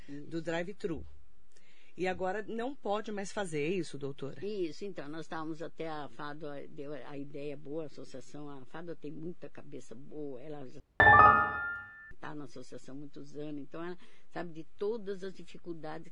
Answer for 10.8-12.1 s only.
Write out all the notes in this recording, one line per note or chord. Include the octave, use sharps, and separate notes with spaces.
A6
G#5
D6
D#6
F6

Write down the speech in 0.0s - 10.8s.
do drive-thru. E agora não pode mais fazer isso, doutora? Isso, então, nós estávamos até a FADO, deu a ideia boa, a associação, a FADO tem muita cabeça boa, ela já